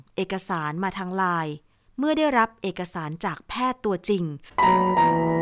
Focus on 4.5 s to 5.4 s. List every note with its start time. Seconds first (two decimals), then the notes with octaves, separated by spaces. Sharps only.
4.58 B5
4.63 F#3 A#5
4.97 E3 A#5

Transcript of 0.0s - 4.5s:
เอกสารมาทางไลน์เมื่อได้รับเอกสารจากแพทย์ตัวจริง